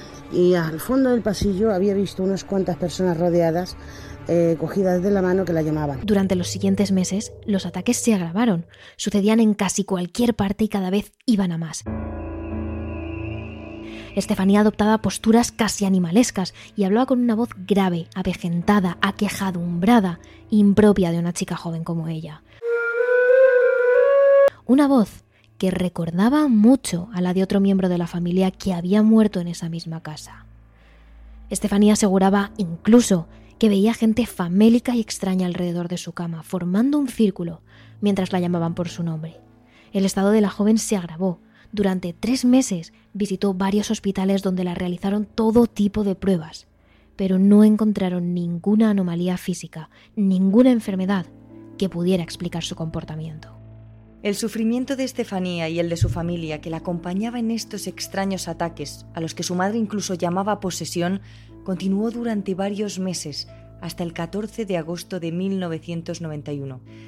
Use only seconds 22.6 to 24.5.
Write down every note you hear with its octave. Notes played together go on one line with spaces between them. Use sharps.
A#4
B4
C5
B4
A#4
B4
C#5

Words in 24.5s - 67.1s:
Una voz que recordaba mucho a la de otro miembro de la familia que había muerto en esa misma casa. Estefanía aseguraba incluso que veía gente famélica y extraña alrededor de su cama, formando un círculo, mientras la llamaban por su nombre. El estado de la joven se agravó. Durante tres meses visitó varios hospitales donde la realizaron todo tipo de pruebas, pero no encontraron ninguna anomalía física, ninguna enfermedad que pudiera explicar su comportamiento. El sufrimiento de Estefanía y el de su familia, que la acompañaba en estos extraños ataques, a los que su madre incluso llamaba posesión, continuó durante varios meses, hasta el 14 de agosto de 1991.